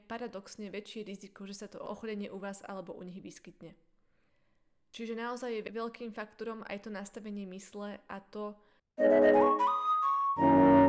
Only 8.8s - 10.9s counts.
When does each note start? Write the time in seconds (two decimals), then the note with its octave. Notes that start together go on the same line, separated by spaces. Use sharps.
8.98 G#3 B3 D#4 G#4 C#5 D#5
9.10 E5
9.22 D#5
9.34 G#5
9.42 C#6
9.59 B5
9.67 D#6
10.03 C#6
10.36 F#2 D#3 A#3 C#4 E4 A#5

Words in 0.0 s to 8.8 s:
paradoxne väčšie riziko, že sa to ochorenie u vás alebo u nich vyskytne. Čiže naozaj je veľkým faktorom aj to nastavenie mysle a to,